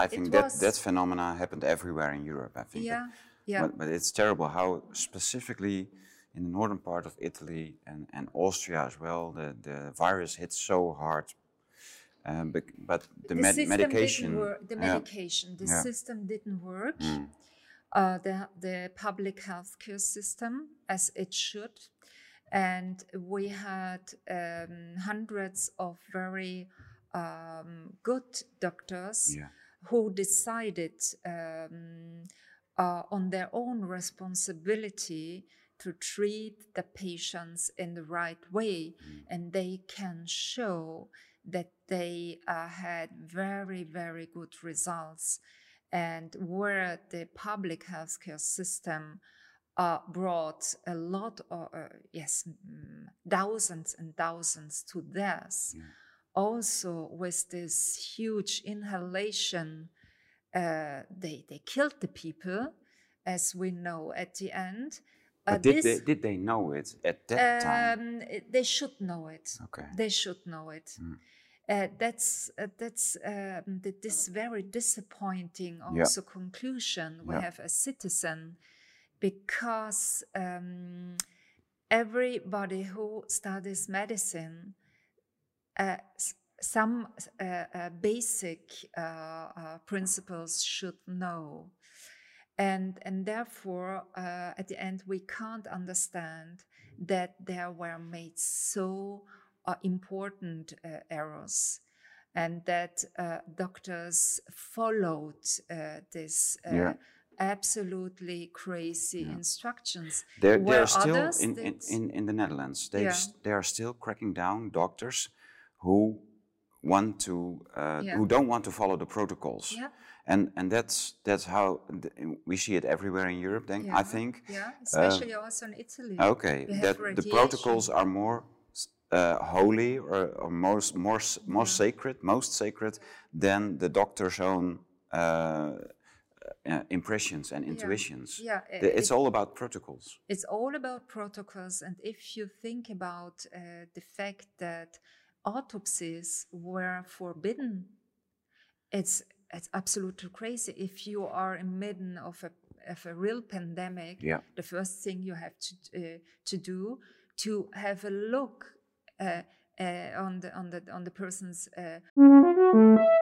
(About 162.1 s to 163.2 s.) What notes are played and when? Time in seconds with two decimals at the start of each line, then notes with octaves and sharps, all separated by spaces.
162.16 C#4
162.29 C#4
162.43 F4
162.56 F#4
162.73 A3
162.96 E5